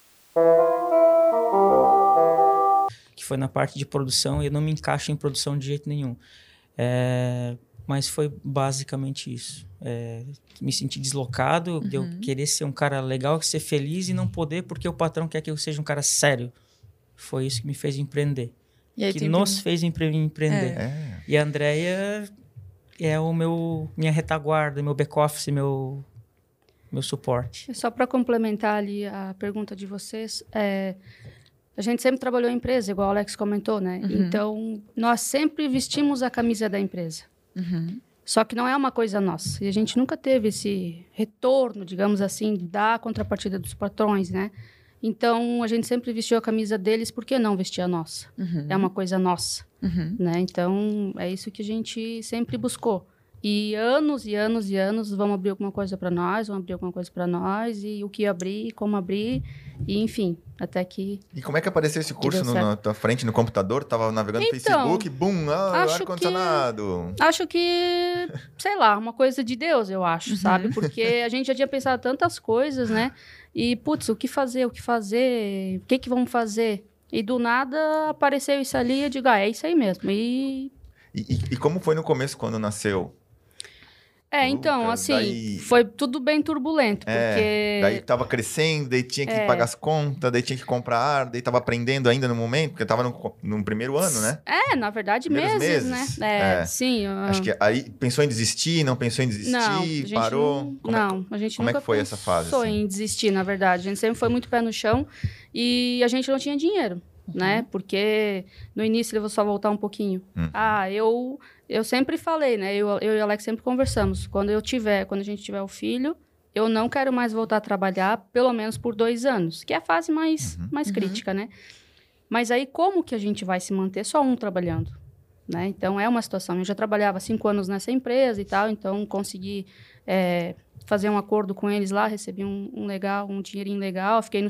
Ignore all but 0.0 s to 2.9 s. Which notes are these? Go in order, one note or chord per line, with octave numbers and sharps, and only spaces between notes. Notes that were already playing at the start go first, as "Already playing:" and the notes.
E3
F4
E4
A#3
G3
C2
G4
E3
G4